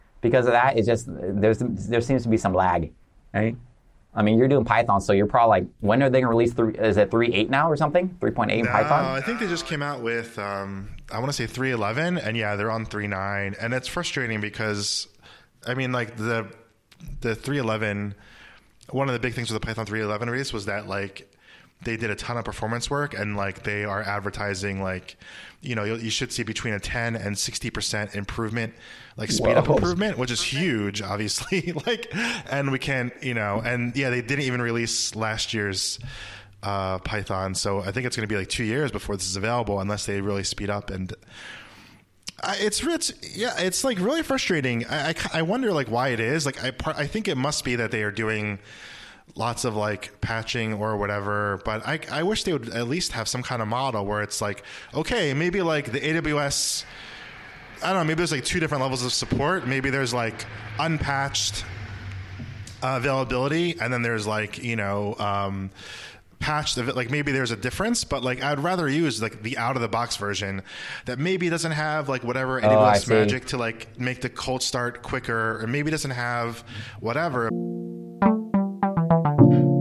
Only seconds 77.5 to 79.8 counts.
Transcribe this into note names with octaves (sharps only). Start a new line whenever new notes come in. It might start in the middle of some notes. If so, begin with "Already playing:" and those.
Already playing: F3 A#3
G3
A3
G3
G3
E3
E3
D3
A#2 C#3 F3 A#3 D4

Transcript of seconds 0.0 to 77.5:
Because of that, it's just, there's, there seems to be some lag, right? I mean, you're doing Python, so you're probably like, when are they going to release? Three, is it 3.8 now or something? 3.8 in Python? I think they just came out with, um, I want to say 3.11, and yeah, they're on 3.9, and it's frustrating because, I mean, like the the 3.11. One of the big things with the Python 3.11 release was that like they did a ton of performance work, and like they are advertising like, you know, you should see between a 10 and 60 percent improvement like speed up improvement, which is huge, obviously. like, and we can't, you know, and yeah, they didn't even release last year's uh, Python, so I think it's going to be like two years before this is available, unless they really speed up. And it's it's yeah, it's like really frustrating. I, I, I wonder like why it is. Like I I think it must be that they are doing lots of like patching or whatever. But I, I wish they would at least have some kind of model where it's like, okay, maybe like the AWS I don't know, maybe there's like two different levels of support. Maybe there's like unpatched uh, availability, and then there's like, you know, um, patched the. Like maybe there's a difference, but like I'd rather use like the out of the box version that maybe doesn't have like whatever AWS oh, magic to like make the cold start quicker, or maybe doesn't have whatever.